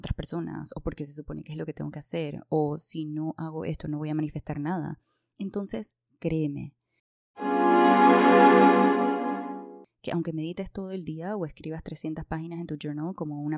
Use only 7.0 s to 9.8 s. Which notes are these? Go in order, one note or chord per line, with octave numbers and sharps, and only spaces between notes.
G3 B3 C#4 D4 F4 G#4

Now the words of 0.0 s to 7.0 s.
a otras personas o porque se supone que es lo que tengo que hacer o si no hago esto no voy a manifestar nada, entonces créeme,